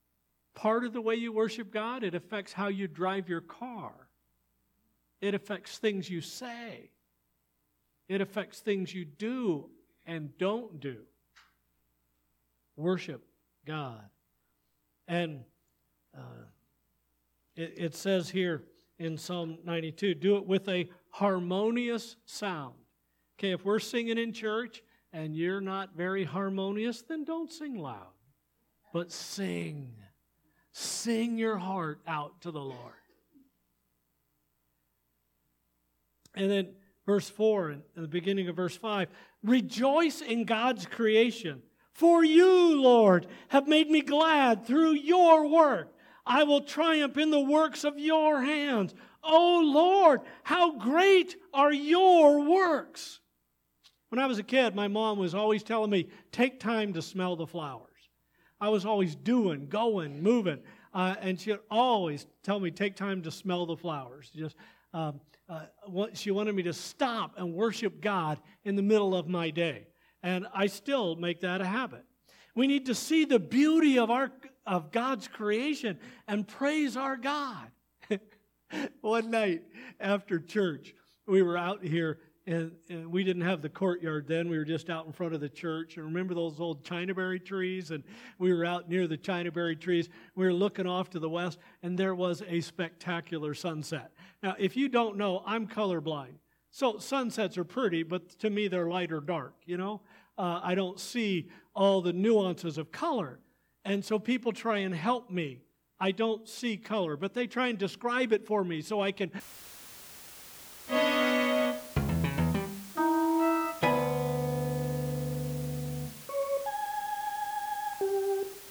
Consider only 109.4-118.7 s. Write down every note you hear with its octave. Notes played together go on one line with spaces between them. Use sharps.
B3 C#4 D4 C#5 D#5
C#2
E2
C#3
E2
G3
D#4 E4
E5
D2 B3 E5 G#5 B5
C#5
G#5
G4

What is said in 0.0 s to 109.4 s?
Part of the way you worship God, it affects how you drive your car. It affects things you say. It affects things you do and don't do. Worship God. And uh, it, it says here in Psalm 92 do it with a harmonious sound. Okay, if we're singing in church and you're not very harmonious, then don't sing loud, but sing. Sing your heart out to the Lord. And then verse 4 and the beginning of verse 5 rejoice in God's creation. For you, Lord, have made me glad through your work. I will triumph in the works of your hands. Oh Lord, how great are your works. When I was a kid, my mom was always telling me, take time to smell the flowers. I was always doing, going, moving. Uh, and she'd always tell me, take time to smell the flowers. Just, um, uh, she wanted me to stop and worship God in the middle of my day. And I still make that a habit. We need to see the beauty of, our, of God's creation and praise our God. One night after church, we were out here and, and, we didn't have the courtyard then. We were just out in front of the church. And remember those old chinaberry trees? And we were out near the chinaberry trees. We were looking off to the west, and there was a spectacular sunset. Now, if you don't know, I'm colorblind. So sunsets are pretty, but to me they're light or dark, you know? Uh, I don't see all the nuances of color. And so people try and help me. I don't see color, but they try and describe it for me so I can